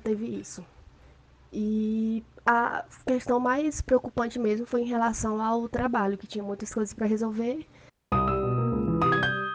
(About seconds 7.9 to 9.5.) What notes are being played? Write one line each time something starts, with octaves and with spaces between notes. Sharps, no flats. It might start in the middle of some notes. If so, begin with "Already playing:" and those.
C2 D#6
G3 E6
B2
A#3
C#2
E3
C3 D#6
G#6
G3
G6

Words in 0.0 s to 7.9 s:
teve isso. E a questão mais preocupante mesmo foi em relação ao trabalho, que tinha muitas coisas para resolver